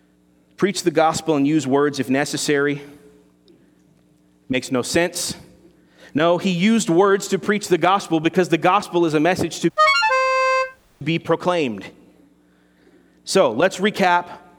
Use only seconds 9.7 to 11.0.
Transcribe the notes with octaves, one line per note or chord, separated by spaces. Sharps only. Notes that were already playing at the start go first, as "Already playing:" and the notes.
D#5
C#6
F6
A5
C5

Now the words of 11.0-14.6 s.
be proclaimed. So let's recap